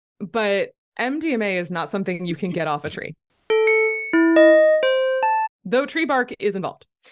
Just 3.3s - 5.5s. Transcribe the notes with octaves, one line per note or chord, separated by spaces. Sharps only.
A4
C#7
E4
D#5
C5
A5